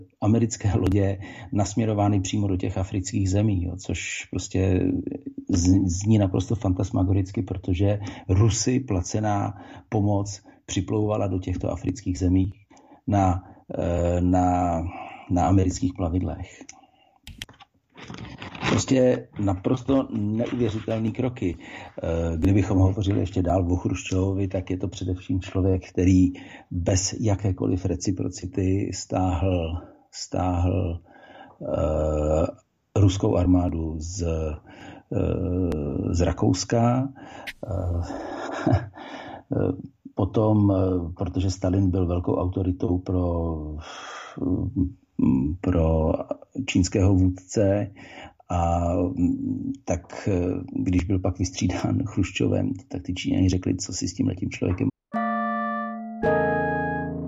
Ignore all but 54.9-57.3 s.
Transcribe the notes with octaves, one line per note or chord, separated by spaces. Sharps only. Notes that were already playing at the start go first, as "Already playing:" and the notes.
A3 D5 F5
E2 C#3 A4 A#4 D#5 G#5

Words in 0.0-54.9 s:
americké lodě nasměrovány přímo do těch afrických zemí, jo, což prostě zní naprosto fantasmagoricky, protože Rusy placená pomoc připlouvala do těchto afrických zemí na, eh, na, na amerických plavidlech. Prostě naprosto neuvěřitelné kroky. Eh, kdybychom hovořili ještě dál o Chruščovovi, tak je to především člověk, který bez jakékoliv reciprocity stáhl, stáhl uh, ruskou armádu z, uh, z Rakouska. Uh, potom, protože Stalin byl velkou autoritou pro pro čínského vůdce a mm, tak e, když byl pak vystřídán Chruščovem, tak ty Číňani řekli, co si s tím letím člověkem